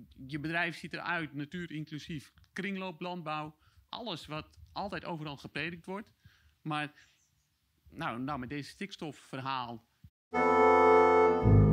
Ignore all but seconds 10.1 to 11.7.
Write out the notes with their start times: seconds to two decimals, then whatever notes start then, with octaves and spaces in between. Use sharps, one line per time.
10.34 F2 B3 A4
11.42 G#1